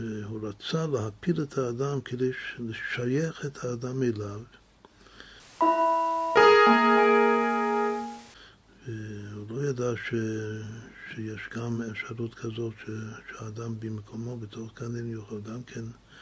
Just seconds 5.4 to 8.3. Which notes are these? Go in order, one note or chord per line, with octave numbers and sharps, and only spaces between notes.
E4 E5 B5
G#4 A#4
A#3 G#5
A#3 G#5 D7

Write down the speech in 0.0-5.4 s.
הוא רצה להפיל את האדם כדי לשייך את האדם אליו.